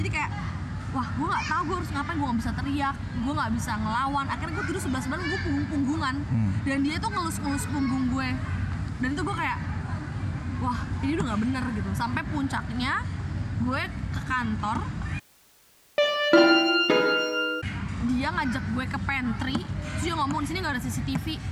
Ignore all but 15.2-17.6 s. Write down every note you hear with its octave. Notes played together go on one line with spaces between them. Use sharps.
D5
E4 F4 G5 F6
D#4 G#4 B4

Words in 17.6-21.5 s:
dia ngajak gue ke pantry terus dia ngomong di sini nggak ada CCTV